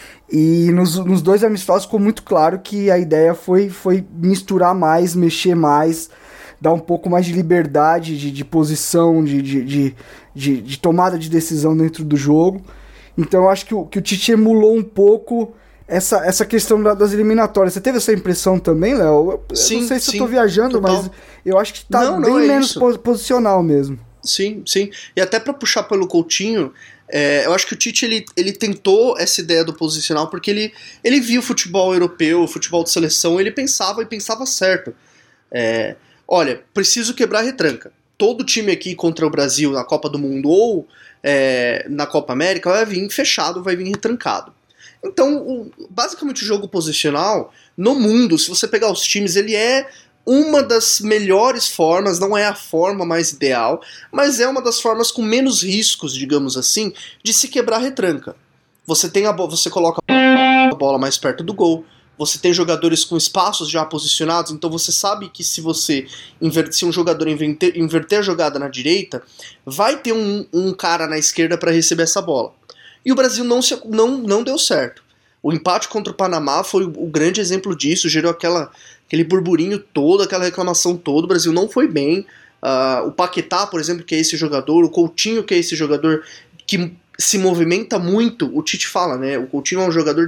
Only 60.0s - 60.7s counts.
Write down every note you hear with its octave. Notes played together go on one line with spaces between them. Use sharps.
C4
C4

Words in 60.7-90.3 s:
a bola mais perto do gol, você tem jogadores com espaços já posicionados, então você sabe que se você se um jogador inverter, inverter a jogada na direita, vai ter um, um cara na esquerda para receber essa bola. E o Brasil não, se, não, não deu certo. O empate contra o Panamá foi o, grande exemplo disso, gerou aquela, aquele burburinho todo, aquela reclamação toda. O Brasil não foi bem. Uh, o Paquetá, por exemplo, que é esse jogador, o Coutinho, que é esse jogador que se movimenta muito, o Tite fala, né? O Coutinho é um jogador